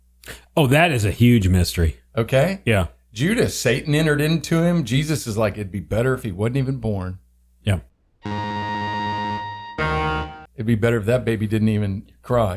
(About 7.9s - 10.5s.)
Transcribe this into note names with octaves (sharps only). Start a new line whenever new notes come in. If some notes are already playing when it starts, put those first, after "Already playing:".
G#2 A#5
D2 D#3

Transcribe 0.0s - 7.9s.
Oh, that is a huge mystery. okay, Yeah. Judas, Satan entered into him. Jesus is like, it'd be better if he wasn't even born. Yeah.